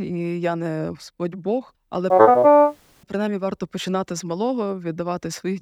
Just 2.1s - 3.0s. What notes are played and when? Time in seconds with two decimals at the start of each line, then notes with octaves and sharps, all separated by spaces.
2.11 F#3
2.19 A2
2.27 B3
2.36 B2
2.44 D4